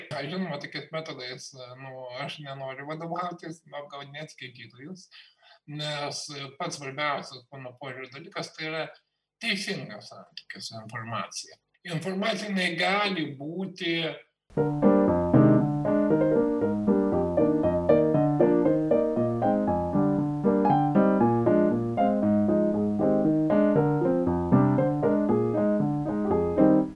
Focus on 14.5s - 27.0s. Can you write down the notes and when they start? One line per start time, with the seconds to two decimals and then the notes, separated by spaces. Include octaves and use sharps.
14.57 D3 A#4
14.82 G3 A#3 D4 C5
15.08 F2
15.33 C3 D#3 G#3 D4
15.59 D3
15.85 G#3 D4
16.10 D#3 A#4
16.21 C5
16.31 A#4
16.35 A#3 D4
16.61 G#2 A#4
16.87 G3 A#3 D4 G4
17.12 F2 G4
17.37 D#3 A#3 D4 D5
17.63 F2 D#5
17.89 D#3 A#3 D#4 D5
18.14 D3 D#5
18.40 F3 A#3 D4 D5
18.65 D#3 C5
18.90 A#3 D#4 D5
19.16 A#2 D#5
19.42 G#3 C4 D#4 G5
19.67 F2 G#5
19.93 D3 G3 D4
20.18 D3
20.44 G3 A#3 D4
20.65 G#5
20.69 D3 G5
20.95 G3 C4 D#4
21.20 A#2 G#5
21.46 F3 G#3 D4
21.71 A#2
21.97 G#3 F5
22.00 C4
22.22 G#2 D#5
22.48 F3 G#3 D#4
22.74 G#2 G#4
22.99 D#3 G#3 C4 G4
23.25 D#3
23.50 G#3 D4
23.75 D3 A#4
24.01 F3 C4
24.27 F2
24.52 C3 G3 D4
24.78 D3 C5
25.03 G#3 D4 A#4
25.29 A#2 G#4
25.54 G#3 D#4
25.80 D3
26.05 G#3 D#4
26.25 G4
26.30 F2 G#4
26.56 D#3 G3 C4 D#4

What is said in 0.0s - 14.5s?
žinoma, tokiais metodais, nu, aš nenoriu vadovautis, apgaudinėti skaitytojus, nes pats svarbiausias mano požiūrio dalykas tai yra teisingas santykis su informacija. Informacija negali būti, na,